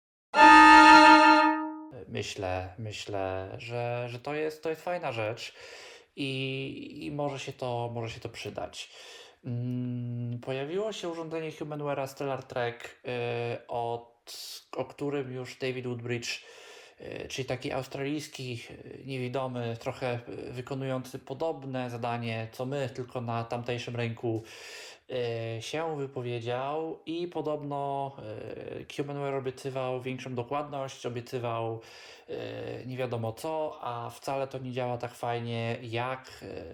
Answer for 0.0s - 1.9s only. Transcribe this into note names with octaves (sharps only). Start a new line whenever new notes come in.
D#4 A5 F6